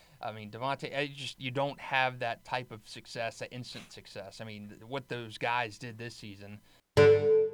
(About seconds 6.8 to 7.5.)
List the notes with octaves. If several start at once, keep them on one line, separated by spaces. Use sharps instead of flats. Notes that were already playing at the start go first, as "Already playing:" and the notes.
D3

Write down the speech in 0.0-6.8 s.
I mean Davante, I just you don't have that type of success, that instant success. I mean, th- what those guys did this season.